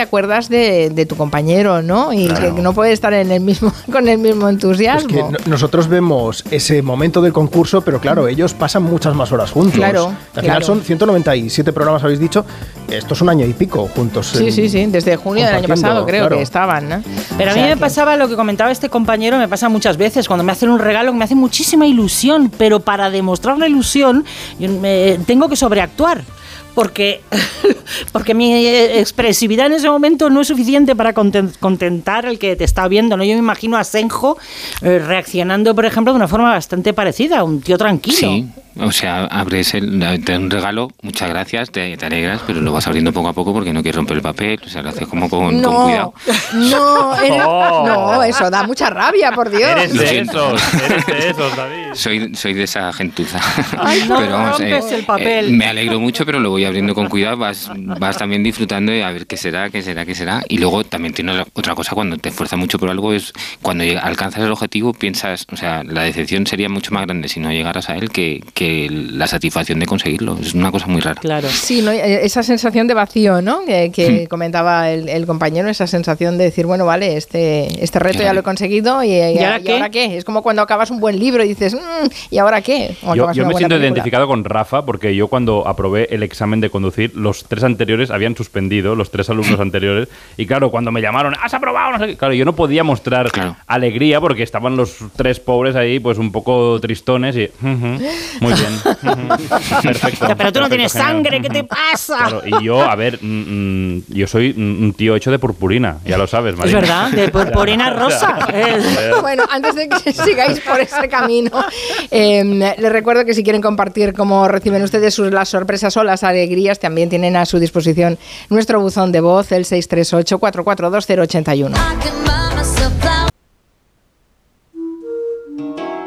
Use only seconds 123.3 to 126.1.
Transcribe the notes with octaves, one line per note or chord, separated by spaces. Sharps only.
E4
A#4
D4
D#3
F#3 C#4 E4 E5